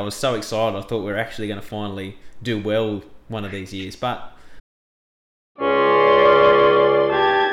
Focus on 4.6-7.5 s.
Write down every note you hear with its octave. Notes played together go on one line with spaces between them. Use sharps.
C#2 C#4 D5 C6
G4 A5 G#6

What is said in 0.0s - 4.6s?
I was so excited. I thought we were actually going to finally do well one of these years, but